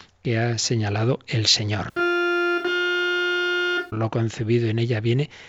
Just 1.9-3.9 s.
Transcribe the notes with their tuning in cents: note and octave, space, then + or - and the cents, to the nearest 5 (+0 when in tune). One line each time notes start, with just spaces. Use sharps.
F4 +0
F4 +30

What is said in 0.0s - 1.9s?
que ha señalado el Señor.